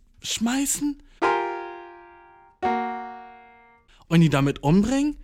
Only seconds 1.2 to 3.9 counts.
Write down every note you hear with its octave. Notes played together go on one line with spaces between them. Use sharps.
F4 G4 A#4 G#5 C6
A#3 F#4